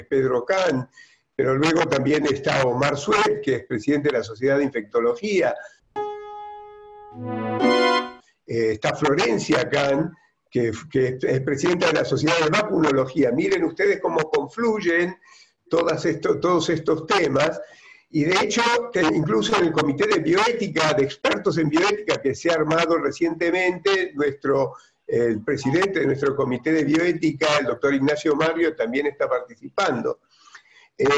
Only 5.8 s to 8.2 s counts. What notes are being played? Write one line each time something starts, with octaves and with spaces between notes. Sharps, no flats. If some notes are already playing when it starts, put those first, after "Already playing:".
G#4
A2 B3
B3 D4 F4 F#4 B4 C6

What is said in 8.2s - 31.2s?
eh, está Florencia Kahn, que, es presidenta de la Sociedad de Vacunología. Miren ustedes cómo confluyen todos estos temas. Y de hecho, incluso en el Comité de Bioética, de expertos en bioética que se ha armado recientemente, nuestro, el presidente de nuestro Comité de Bioética, el doctor Ignacio Mario, también está participando. Eh,